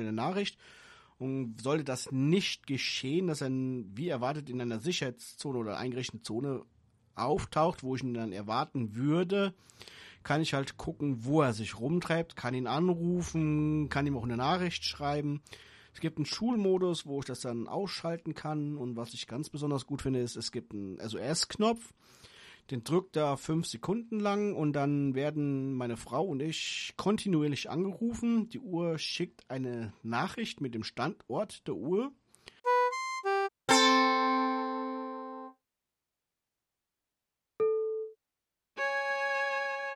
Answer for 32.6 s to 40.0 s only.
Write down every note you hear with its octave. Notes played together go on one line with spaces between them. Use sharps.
B4
C6
G4
C4 A4
A4
C#5 G#5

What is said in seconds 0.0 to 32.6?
ich eine Nachricht. Und sollte das nicht geschehen, dass er wie erwartet in einer Sicherheitszone oder eingerichteten Zone auftaucht, wo ich ihn dann erwarten würde, kann ich halt gucken, wo er sich rumtreibt, kann ihn anrufen, kann ihm auch eine Nachricht schreiben. Es gibt einen Schulmodus, wo ich das dann ausschalten kann und was ich ganz besonders gut finde, ist, es gibt einen SOS-Knopf. Den drückt er fünf Sekunden lang und dann werden meine Frau und ich kontinuierlich angerufen. Die Uhr schickt eine Nachricht mit dem Standort der Uhr